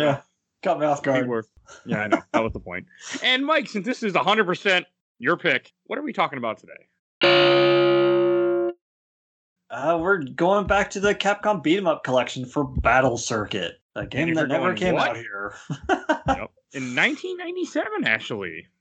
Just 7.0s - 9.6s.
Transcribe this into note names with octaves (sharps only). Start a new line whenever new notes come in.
F4 C#5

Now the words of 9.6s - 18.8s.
Uh, we're going back to the Capcom Beat 'em Up collection for Battle Circuit, a game that never going, came what? out here. Yep. In 1997, actually.